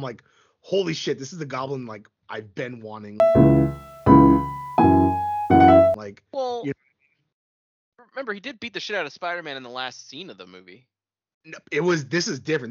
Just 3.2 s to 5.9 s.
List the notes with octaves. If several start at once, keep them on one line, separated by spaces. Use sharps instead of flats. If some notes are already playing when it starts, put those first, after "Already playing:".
Already playing: E5
C#2 C#3 E3
C#2 C#3 E3 B5
F#2 E3 G#5
F#2 E3 F#5
F#5
E5